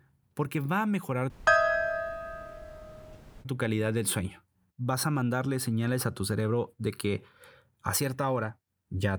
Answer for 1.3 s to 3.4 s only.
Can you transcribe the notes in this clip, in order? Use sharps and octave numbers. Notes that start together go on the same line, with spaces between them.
D#5 E5 D#6 G6 G#6